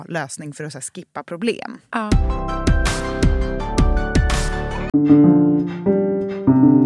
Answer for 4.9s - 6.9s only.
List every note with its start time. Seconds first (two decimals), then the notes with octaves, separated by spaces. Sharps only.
4.94 D3
5.09 D3
5.24 F3
5.86 G3
6.47 C3
6.63 D3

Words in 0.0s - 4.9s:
lösning för att här, skippa problem. Ja.